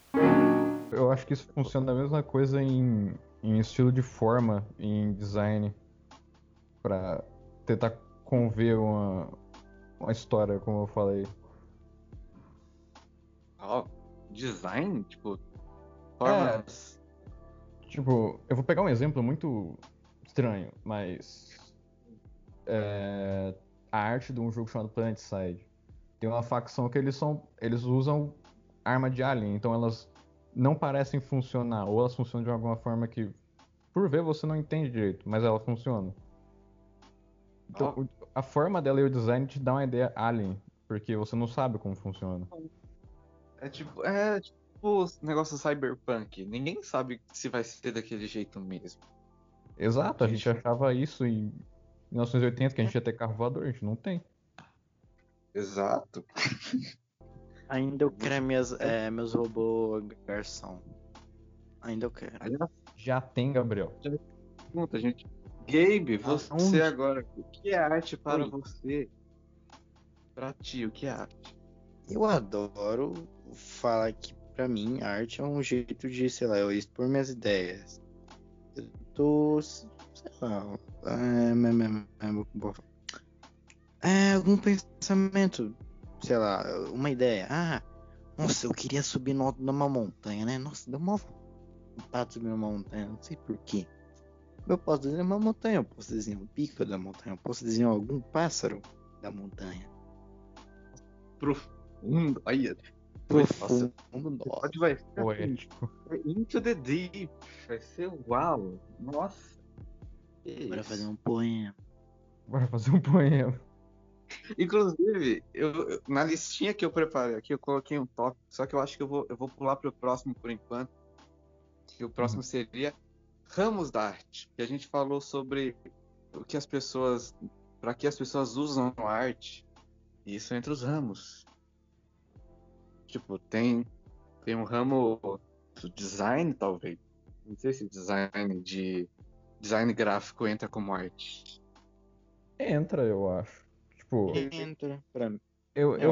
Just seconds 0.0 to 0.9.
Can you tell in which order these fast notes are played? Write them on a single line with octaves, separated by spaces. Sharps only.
C#4 D#3 A#2 F#3 D4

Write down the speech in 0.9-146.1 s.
eu, acho que isso funciona da mesma coisa em, em estilo de forma, em design, para tentar conver uma, uma história, como eu falei. Ó, oh, design? Tipo, formas. É, tipo, eu vou pegar um exemplo muito estranho, mas. É, a arte de um jogo chamado Planet Side. Tem uma facção que eles são. Eles usam arma de alien, então elas não parecem funcionar, ou elas funcionam de alguma forma que, por ver, você não entende direito, mas ela funciona. Então, oh. a forma dela e o design te dá uma ideia alien, porque você não sabe como funciona. É tipo, é tipo o negócio cyberpunk. Ninguém sabe se vai ser daquele jeito mesmo. Exato, a gente achava isso em 1980, que a gente ia ter carro voador, a gente não tem. Exato. Ainda eu quero minhas, é, meus robôs garçom. Ainda eu quero. Já tem, Gabriel. Pergunta, gente. Gabe, você agora, o que é arte para Oi. você? Pra ti, o que é arte? Eu adoro falar que pra mim arte é um jeito de, sei lá, eu expor minhas ideias. Eu tô, sei lá, é, é, algum pensamento sei lá, uma ideia. Ah, nossa, eu queria subir no alto de uma montanha, né? Nossa, deu uma vontade de subir numa montanha, não sei porquê. Eu posso desenhar uma montanha, eu posso desenhar o pico da montanha, eu posso desenhar algum pássaro da montanha. Profundo, aí. Profundo, nossa. Pode vai ser Poético. Into the deep, vai ser uau, nossa. Bora fazer um poema. Bora fazer um poema. Inclusive, eu, na listinha que eu preparei aqui, eu coloquei um tópico, só que eu acho que eu vou, eu vou pular para o próximo por enquanto. Que o próximo uhum. seria ramos da arte. Que a gente falou sobre o que as pessoas. para que as pessoas usam a arte. E isso entre os ramos. Tipo, tem, tem um ramo do design, talvez. Não sei se design de. Design gráfico entra como arte. Entra, eu acho. Tipo. Entra pra mim. Eu, eu,